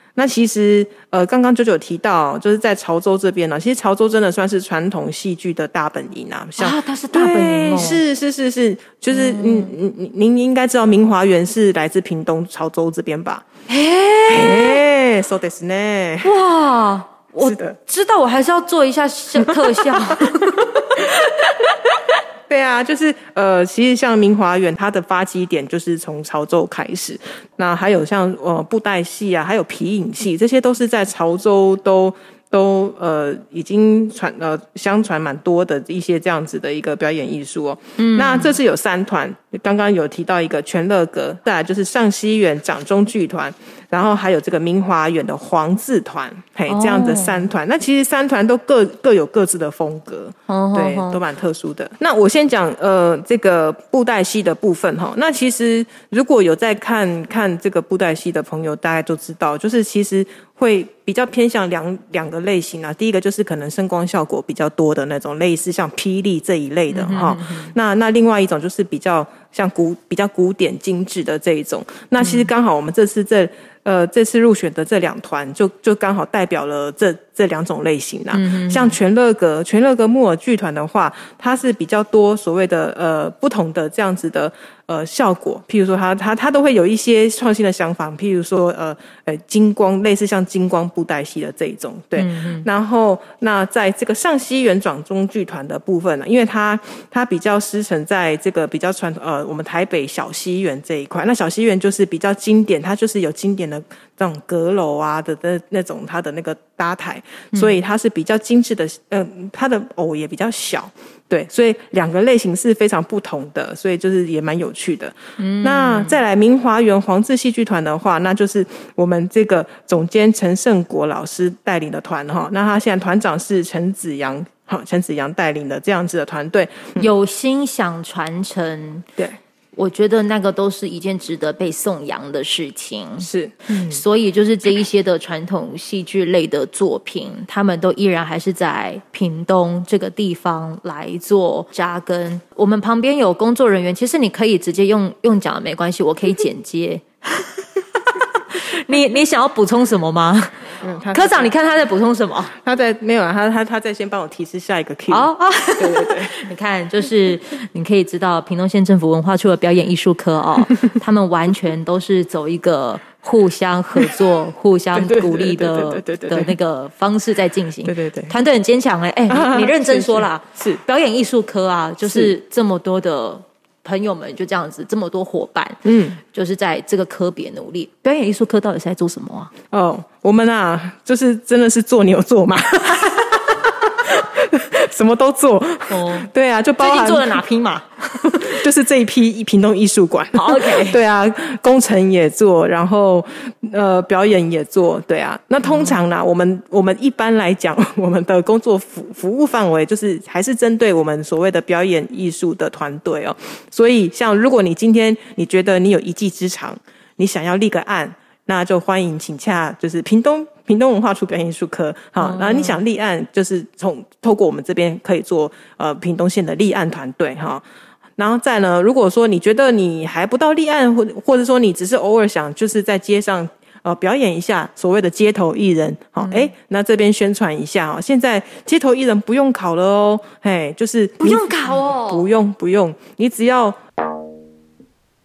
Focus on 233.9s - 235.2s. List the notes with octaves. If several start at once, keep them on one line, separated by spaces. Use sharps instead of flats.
D#2